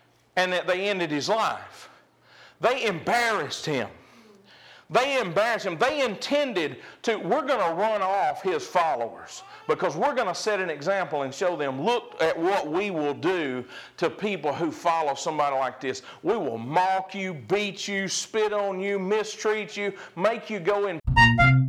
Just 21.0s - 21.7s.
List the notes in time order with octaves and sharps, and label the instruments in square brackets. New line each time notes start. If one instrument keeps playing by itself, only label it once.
[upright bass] C3
[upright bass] A#2 [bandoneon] A#5
[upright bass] C3 [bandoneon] F5